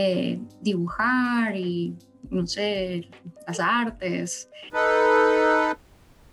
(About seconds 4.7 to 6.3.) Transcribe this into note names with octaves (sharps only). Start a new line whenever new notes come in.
D#4 A4 B4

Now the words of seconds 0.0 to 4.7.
dibujar y no sé, las artes,